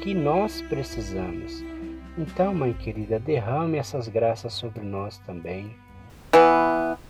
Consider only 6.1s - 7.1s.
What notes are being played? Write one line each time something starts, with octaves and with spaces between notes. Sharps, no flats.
E3 B3